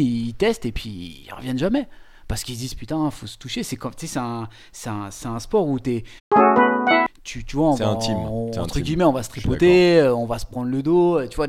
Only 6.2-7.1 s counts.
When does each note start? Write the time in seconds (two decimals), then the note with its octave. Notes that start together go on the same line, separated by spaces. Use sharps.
6.32 G#4
6.36 A3 C#4 F#4 A4
6.56 B3 B4
6.87 F#5
6.91 E4 E5